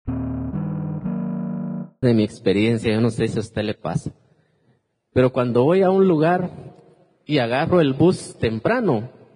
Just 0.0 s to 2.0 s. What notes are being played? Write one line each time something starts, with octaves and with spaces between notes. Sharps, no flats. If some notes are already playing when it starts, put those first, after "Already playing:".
D#2 A#2 C4
G2 D#3 G3
D#3 F#3 A#3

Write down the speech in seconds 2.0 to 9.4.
de mi experiencia, yo no sé si a usted le pasa. Pero cuando voy a un lugar y agarro el bus temprano,